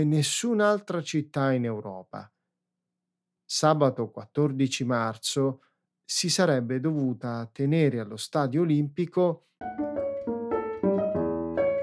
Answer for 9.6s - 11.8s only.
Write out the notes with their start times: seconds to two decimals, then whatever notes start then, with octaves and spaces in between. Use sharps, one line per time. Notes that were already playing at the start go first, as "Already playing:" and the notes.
9.61 F#5
9.78 D4
9.96 C#5
10.27 A#3
10.51 A4
10.83 G3
10.98 D#5
11.15 E2
11.57 C#5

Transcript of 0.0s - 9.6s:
nessun'altra città in Europa sabato 14 marzo si sarebbe dovuta tenere allo Stadio Olimpico